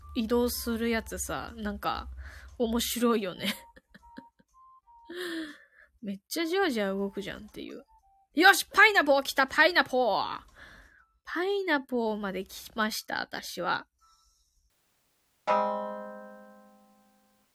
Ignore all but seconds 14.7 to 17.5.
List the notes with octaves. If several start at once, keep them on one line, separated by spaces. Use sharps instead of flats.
G3 G#3 C4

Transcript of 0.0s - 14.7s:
移動するやつさ、なんか、面白いよねめっちゃじわじわ動くじゃんっていう。よしパイナポー来たパイナポーパイナポーまで来ました、私は。